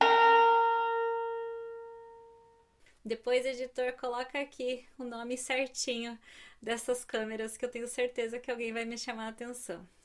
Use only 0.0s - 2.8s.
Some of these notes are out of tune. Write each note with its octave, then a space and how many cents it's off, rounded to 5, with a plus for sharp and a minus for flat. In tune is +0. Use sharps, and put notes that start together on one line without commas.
A#4 -20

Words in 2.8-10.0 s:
Depois, editor, coloca aqui o nome certinho dessas câmeras que eu tenho certeza que alguém vai me chamar a atenção.